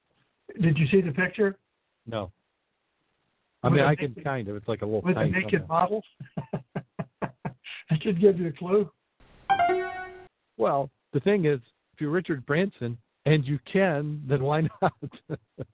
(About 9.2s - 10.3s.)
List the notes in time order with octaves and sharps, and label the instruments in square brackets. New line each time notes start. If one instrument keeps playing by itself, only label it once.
[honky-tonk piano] G5
F5
F#4